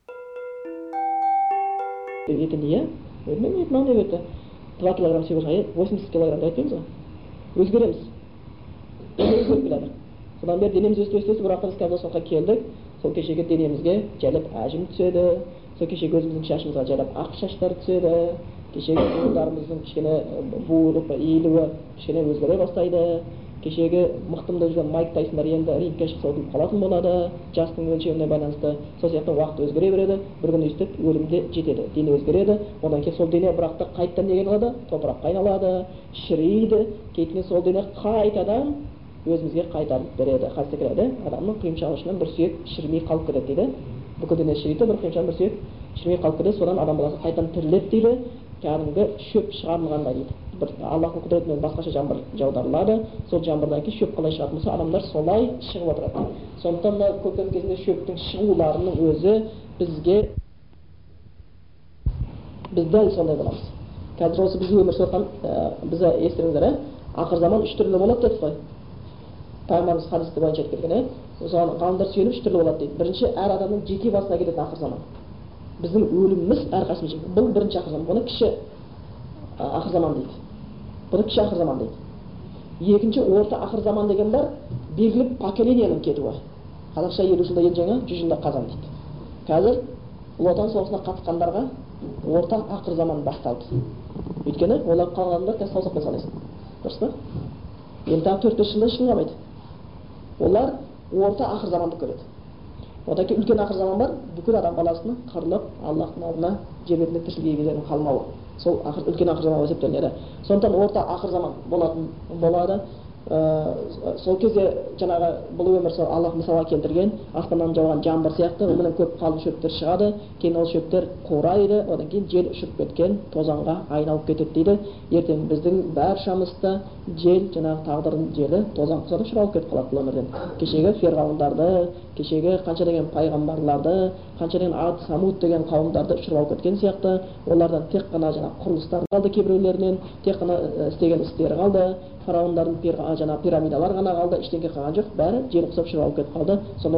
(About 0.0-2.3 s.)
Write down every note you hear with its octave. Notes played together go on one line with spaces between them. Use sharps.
B4
B4
E4
G5
G5
G4
B4
G4